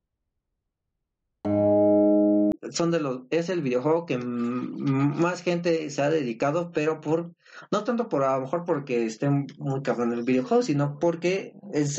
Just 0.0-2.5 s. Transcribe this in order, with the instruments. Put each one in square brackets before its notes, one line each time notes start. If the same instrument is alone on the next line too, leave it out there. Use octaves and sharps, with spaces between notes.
[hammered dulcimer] G#2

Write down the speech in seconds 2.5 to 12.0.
son de los, es el videojuego que más gente se ha dedicado, pero por, no tanto por a lo mejor porque esté muy cabrón el videojuego, sino porque es